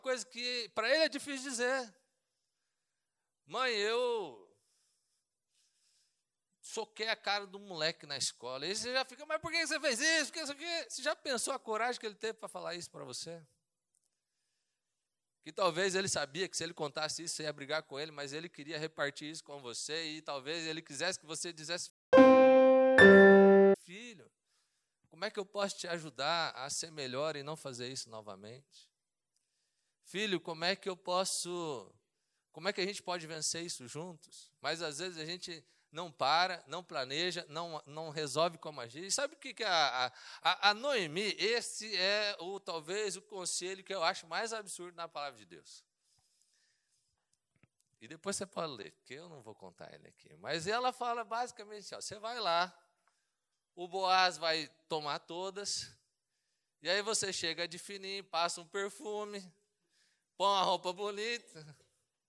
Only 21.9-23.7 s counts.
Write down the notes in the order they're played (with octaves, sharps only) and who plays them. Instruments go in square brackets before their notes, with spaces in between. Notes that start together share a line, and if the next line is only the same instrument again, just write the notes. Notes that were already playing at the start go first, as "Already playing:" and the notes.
[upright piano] C4 C5
G3 A6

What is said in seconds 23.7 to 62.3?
filho, como é que eu posso te ajudar a ser melhor e não fazer isso novamente? Filho, como é que eu posso. Como é que a gente pode vencer isso juntos? Mas às vezes a gente não para, não planeja, não, não resolve como agir. E sabe o que, que a, a, a Noemi, esse é o talvez o conselho que eu acho mais absurdo na palavra de Deus. E depois você pode ler, porque eu não vou contar ele aqui. Mas ela fala basicamente: ó, você vai lá, o Boaz vai tomar todas, e aí você chega de fininho, passa um perfume, põe uma roupa bonita